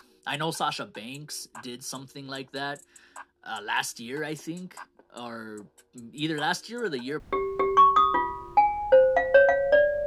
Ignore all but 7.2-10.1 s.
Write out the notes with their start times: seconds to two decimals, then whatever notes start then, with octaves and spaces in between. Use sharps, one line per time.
7.33 G4
7.59 G4
7.77 C#6
7.96 D#6
8.14 F4
8.57 G#5
8.92 C5
9.16 F5
9.34 C#5
9.49 F5
9.72 D5